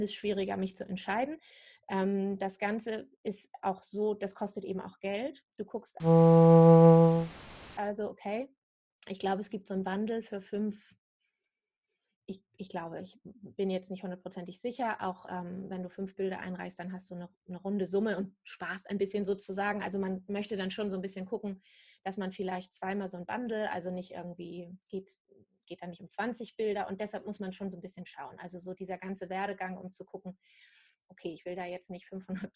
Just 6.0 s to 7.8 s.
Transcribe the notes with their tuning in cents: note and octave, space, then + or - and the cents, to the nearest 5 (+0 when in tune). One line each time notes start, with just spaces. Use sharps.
E3 +5